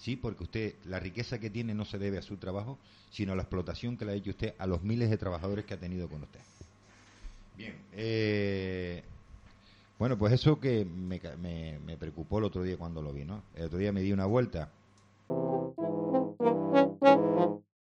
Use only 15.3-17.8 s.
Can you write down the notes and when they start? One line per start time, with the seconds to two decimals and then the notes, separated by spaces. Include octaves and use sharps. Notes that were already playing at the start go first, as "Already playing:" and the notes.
Already playing: E2 C3 E3
15.47 G4
15.78 G#2 E3 E4
16.09 C4
16.40 G2 E3 A#3
16.71 C#4
17.02 G#2 E3 C#4
17.34 F3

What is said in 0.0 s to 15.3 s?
sí, porque usted, la riqueza que tiene no se debe a su trabajo, sino a la explotación que le ha hecho usted a los miles de trabajadores que ha tenido con usted. Bien, eh, Bueno, pues eso que me, me preocupó el otro día cuando lo vi, ¿no? El otro día me di una vuelta